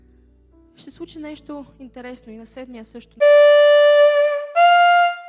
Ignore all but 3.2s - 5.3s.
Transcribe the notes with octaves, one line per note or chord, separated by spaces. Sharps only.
D5
F5